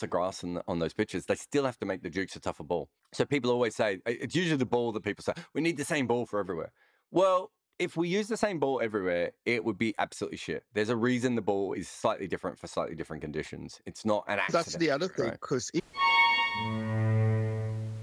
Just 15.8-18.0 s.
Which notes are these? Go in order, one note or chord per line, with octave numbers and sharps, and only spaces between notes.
A#5 C#6
A2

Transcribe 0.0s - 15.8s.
of grass on, on those pitches. They still have to make the Dukes a tougher ball. So, people always say it's usually the ball that people say we need the same ball for everywhere. Well, if we use the same ball everywhere, it would be absolutely shit. There's a reason the ball is slightly different for slightly different conditions. It's not an accident. That's the other thing, because right?